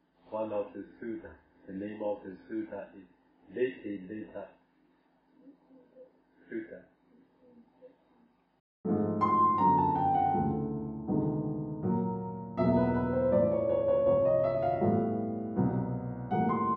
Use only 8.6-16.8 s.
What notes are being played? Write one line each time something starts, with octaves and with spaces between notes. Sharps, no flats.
G#2 F3 A3
C6
F#2 D3 F#3 B3 A#5
A5
G5
F#5
D2 C#3 E3 A3
D2 C3 D#3 G#3 B3
A#2 F#3 A#3
E2 B2 F#3 A#3 E5
B4
B4
C5
A2 E3 A3 D5
C#5
C#5
C#5
C2 C3 F3 C#5
D#5
E5
F5
A2 E3 G3 B3
C2 B2 F#3 B3
A2 E3 G3 A#3 F#5
C6